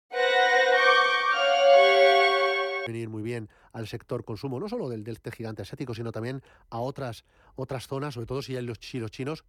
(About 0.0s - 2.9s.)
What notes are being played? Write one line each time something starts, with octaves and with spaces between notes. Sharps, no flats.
B4 C5 F#5 A#6
C#6 D6 G6
C#5 F5 F#5 F6
G4 C#6